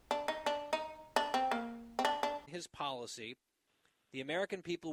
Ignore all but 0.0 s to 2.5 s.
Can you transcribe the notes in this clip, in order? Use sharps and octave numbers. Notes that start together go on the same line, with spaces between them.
D4
D#4
D4
D#4
D4
C4
A#3
C4
D4
D4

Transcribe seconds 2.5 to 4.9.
his policy, the American people